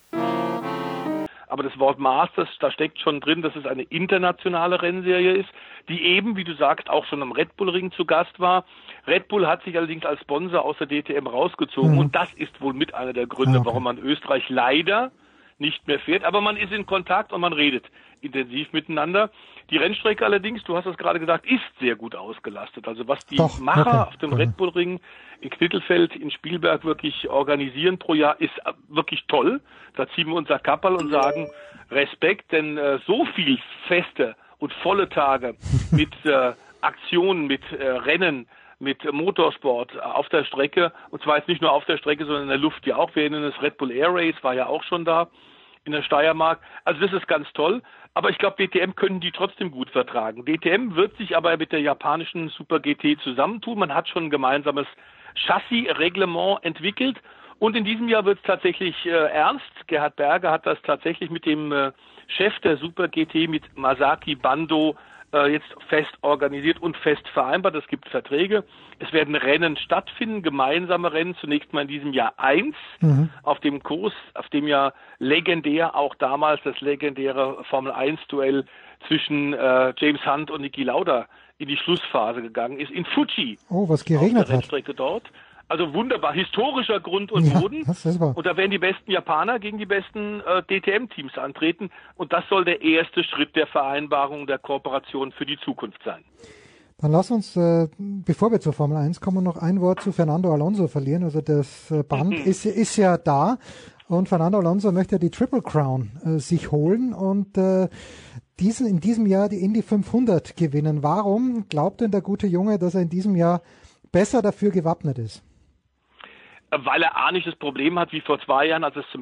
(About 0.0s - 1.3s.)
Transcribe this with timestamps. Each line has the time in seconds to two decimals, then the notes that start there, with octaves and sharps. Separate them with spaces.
0.13 C#3 F3 A#3 E4
0.60 C#3 F3 A3 C4
1.06 D3 G3 D#4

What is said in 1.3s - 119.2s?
aber das Wort Masters, da steckt schon drin, dass es eine internationale Rennserie ist, die eben, wie du sagst, auch schon am Red Bull Ring zu Gast war. Red Bull hat sich allerdings als Sponsor aus der DTM rausgezogen Mhm. und das ist wohl mit einer der Gründe, Ah, okay. warum man Österreich leider nicht mehr fährt, aber man ist in Kontakt und man redet intensiv miteinander. Die Rennstrecke allerdings, du hast es gerade gesagt, ist sehr gut ausgelastet. Also was die Doch, Macher okay. auf dem Red Bull Ring in Knittelfeld, in Spielberg wirklich organisieren pro Jahr, ist wirklich toll. Da ziehen wir unser Kapperl und sagen Respekt, denn äh, so viel feste und volle Tage mit äh, Aktionen, mit äh, Rennen, mit Motorsport auf der Strecke, und zwar jetzt nicht nur auf der Strecke, sondern in der Luft ja auch. Wir erinnern das Red Bull Air Race war ja auch schon da in der Steiermark. Also das ist ganz toll. Aber ich glaube, DTM können die trotzdem gut vertragen. DTM wird sich aber mit der japanischen Super GT zusammentun. Man hat schon ein gemeinsames Chassis-Reglement entwickelt. Und in diesem Jahr wird es tatsächlich äh, ernst. Gerhard Berger hat das tatsächlich mit dem äh, Chef der Super GT, mit Masaki Bando, äh, jetzt fest organisiert und fest vereinbart. Es gibt Verträge. Es werden Rennen stattfinden, gemeinsame Rennen, zunächst mal in diesem Jahr eins Mhm. auf dem Kurs, auf dem ja legendär auch damals das legendäre Formel 1 Duell zwischen äh, James Hunt und Niki Lauda in die Schlussphase gegangen ist, in Fuji, Oh, was auf der geregnet hat. Rennstrecke dort. Also wunderbar, historischer Grund und Ja, Boden. ist wahr. Und da werden die besten Japaner gegen die besten äh, DTM-Teams antreten. Und das soll der erste Schritt der Vereinbarung der Kooperation für die Zukunft sein. Dann lass uns, äh, bevor wir zur Formel 1 kommen, noch ein Wort zu Fernando Alonso verlieren. Also das äh, Band Mhm. ist, ist ja da und Fernando Alonso möchte die Triple Crown äh, sich holen und äh, diesen, in diesem Jahr die Indy 500 gewinnen. Warum glaubt denn der gute Junge, dass er in diesem Jahr besser dafür gewappnet ist? Weil er A nicht das Problem hat wie vor zwei Jahren, als er es zum